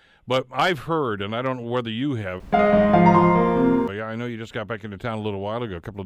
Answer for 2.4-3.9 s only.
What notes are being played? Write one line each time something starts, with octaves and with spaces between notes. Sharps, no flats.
G#3 F5
D#5
G#2 D#5
F3 F5
A#5
F3 C6
A#3
C3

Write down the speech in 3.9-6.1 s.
I know you just got back into town a little while ago, a couple of